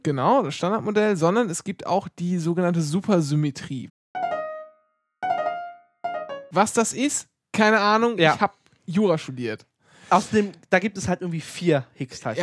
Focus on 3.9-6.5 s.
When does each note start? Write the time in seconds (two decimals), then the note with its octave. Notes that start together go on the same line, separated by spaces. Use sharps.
4.15 F#5
4.23 F5
4.31 D#5
5.23 F#5
5.30 F5
5.38 D#5
5.46 F5
6.04 F5
6.14 D#5
6.29 C#5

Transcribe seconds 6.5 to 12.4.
Was das ist, keine Ahnung. Ja. Ich habe Jura studiert. Außerdem, da gibt es halt irgendwie vier Higgs-Teilchen.